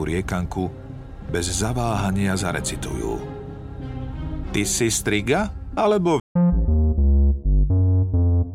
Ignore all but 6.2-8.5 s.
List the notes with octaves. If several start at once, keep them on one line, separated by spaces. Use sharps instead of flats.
F3
A1
D#2
C#2
G1
F#2
F2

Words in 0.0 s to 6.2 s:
riekanku, bez zaváhania zarecitujú. Ty si striga alebo